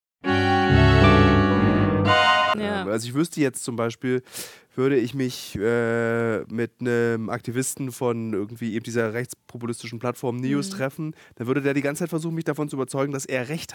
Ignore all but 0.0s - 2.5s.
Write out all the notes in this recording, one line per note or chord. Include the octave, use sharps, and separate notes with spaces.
G2 C#4 F#4 G5
D2 G#2 C#3 A4 E5
G2 D6
G#1 A2 D#3 B4
D#5 F5 F#5 A#5 C6